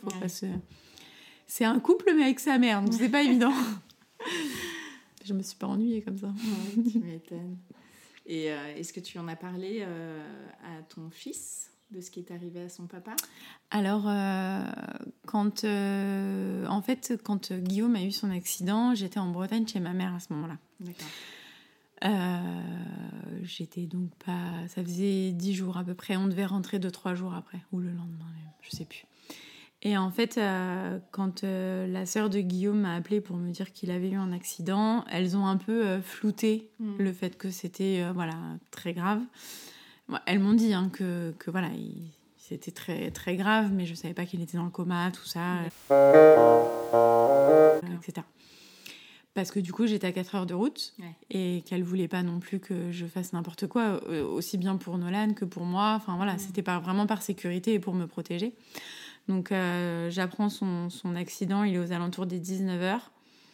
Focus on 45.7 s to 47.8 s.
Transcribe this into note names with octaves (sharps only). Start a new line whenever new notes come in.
C#3
D#3
A#2
A#2
C#3
D#3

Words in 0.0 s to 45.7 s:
Faut pas se... c'est un couple mais avec sa mère donc c'est pas évident Je me suis pas ennuyée comme ça. tu m'étonnes. Et euh, est-ce que tu en as parlé euh, à ton fils de ce qui est arrivé à son papa? Alors, euh, quand, en fait, quand Guillaume a eu son accident, j'étais en Bretagne chez ma mère à ce moment-là. D'accord. j'étais donc pas. Ça faisait dix jours à peu près. On devait rentrer deux, trois jours après, ou le lendemain, je sais plus. Et en fait, euh, quand euh, la sœur de Guillaume m'a appelé pour me dire qu'il avait eu un accident, elles ont un peu euh, flouté mm. le fait que c'était voilà très grave. elles m'ont dit hein, que, que, voilà, c'était très très grave, mais je savais pas qu'il était dans le coma, tout ça,